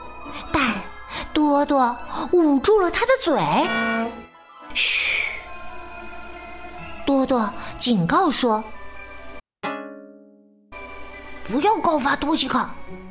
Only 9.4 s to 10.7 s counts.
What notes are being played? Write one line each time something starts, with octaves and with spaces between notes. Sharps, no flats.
G#3 C#4 D4 E5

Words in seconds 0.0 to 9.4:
但多多捂住了他的嘴。嘘，多多警告说